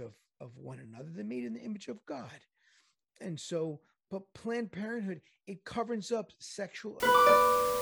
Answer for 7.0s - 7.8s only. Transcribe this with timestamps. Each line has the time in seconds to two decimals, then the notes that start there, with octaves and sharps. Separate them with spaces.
7.02 B4
7.14 D6
7.26 D5